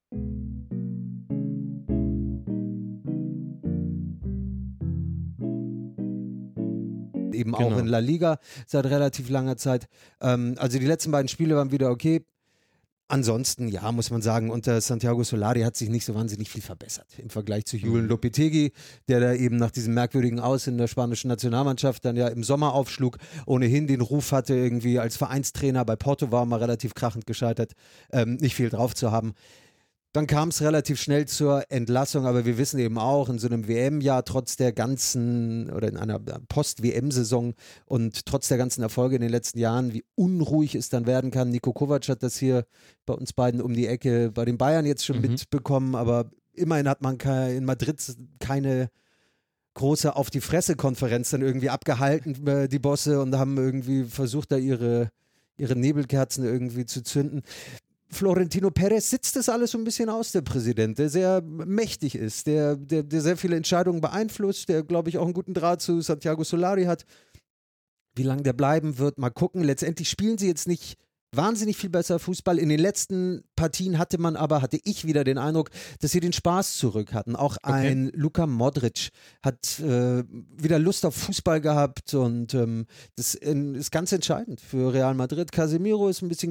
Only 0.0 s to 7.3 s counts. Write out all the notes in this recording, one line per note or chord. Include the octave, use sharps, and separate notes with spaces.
C#2 B2 G#3 B3
B2 F#3 A#3
C3 D#3 G#3 C#4
C#2 B2 G#3 C#4 E4
A#2 G3 A#3 D#4
C#3 E3 G3 B3 D#4
F2 D3 F3 A#3 D4
C#2 B2 G3
F2 C3 E3
B2 G#3 C#4 E4
B2 G3 B3 D#4
A#2 F#3 A3 C#4 E4
F#3 A#3 C#4